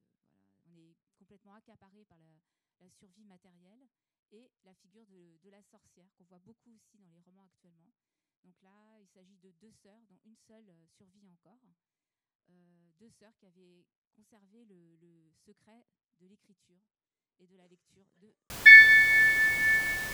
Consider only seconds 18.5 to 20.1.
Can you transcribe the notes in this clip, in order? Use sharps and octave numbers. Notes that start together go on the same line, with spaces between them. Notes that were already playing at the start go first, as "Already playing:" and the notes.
A6 C#7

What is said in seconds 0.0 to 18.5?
voilà, on est complètement accaparé par la, survie matérielle et la figure de, la sorcière qu'on voit beaucoup aussi dans les romans actuellement. Donc là, il s'agit de deux sœurs dont une seule euh, survit encore. Euh, deux sœurs qui avaient conservé le, secret de l'écriture et de la lecture.